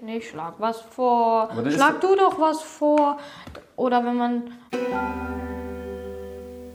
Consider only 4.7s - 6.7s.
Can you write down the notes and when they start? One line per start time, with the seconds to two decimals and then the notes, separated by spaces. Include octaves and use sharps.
4.73 B3 C4 B4
4.91 D#2 G3 A5 F6